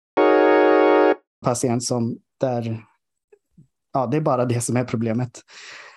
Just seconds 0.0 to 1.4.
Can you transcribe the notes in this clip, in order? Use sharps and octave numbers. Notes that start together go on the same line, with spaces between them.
D#4 F#4 G#4 A#4 C#5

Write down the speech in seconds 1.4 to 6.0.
patient som där ja, det är bara det som är problemet.